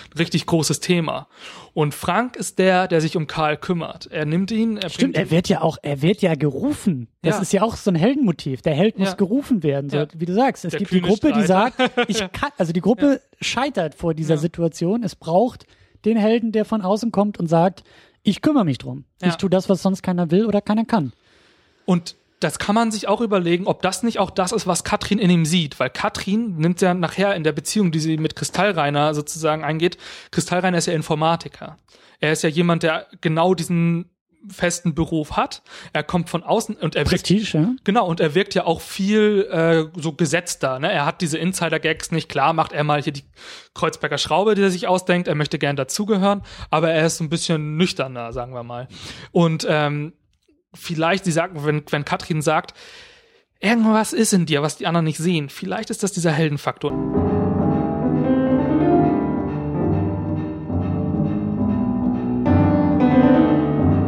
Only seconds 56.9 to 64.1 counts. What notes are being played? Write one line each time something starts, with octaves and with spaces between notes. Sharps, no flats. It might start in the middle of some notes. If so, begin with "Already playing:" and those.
Already playing: C2 C3 D#3
G1 F2 D3 G#3
D2 C3 D#3
D2 C3 D#3 B3
C4
D#2 D3 C4
D4
D#4
F4
D2 C3 D#3 G3
D#2 D3
F3
G1 G2 D#3 G3
D#2 D#3
G1 F2 D3
G#1 G#2 D#3
C2 B2
B1 B2
G1 F2 D#3 D4
D#2 D3
B3
C4
D4
D2 D3 D#4
G1 F2 C3 D#3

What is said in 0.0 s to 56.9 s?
richtig großes Thema. Und Frank ist der, der sich um Karl kümmert. Er nimmt ihn, er Stimmt, er wird ja auch, er wird ja gerufen. Das Ja. ist ja auch so ein Heldenmotiv. Der Held muss Ja. gerufen werden. So, Ja. Wie du sagst, es Der gibt die Gruppe, die Streiter. sagt, ich kann, also die Gruppe scheitert vor dieser. Situation. Es braucht den Helden, der von außen kommt und sagt, ich kümmere mich drum. Ja. Ich tue das, was sonst keiner will oder keiner kann. Und das kann man sich auch überlegen, ob das nicht auch das ist, was Katrin in ihm sieht. Weil Katrin nimmt ja nachher in der Beziehung, die sie mit Kristallreiner sozusagen eingeht, Kristallreiner ist ja Informatiker. Er ist ja jemand, der genau diesen festen Beruf hat. Er kommt von außen und er wirkt, Prestige, ja? genau und er wirkt ja auch viel äh, so gesetzter. Ne? Er hat diese Insider-Gags nicht klar, macht er mal hier die Kreuzberger Schraube, die er sich ausdenkt. Er möchte gern dazugehören, aber er ist so ein bisschen nüchterner, sagen wir mal. Und ähm, vielleicht, sie sagt, wenn, wenn Katrin sagt, irgendwas ist in dir, was die anderen nicht sehen, vielleicht ist das dieser Heldenfaktor.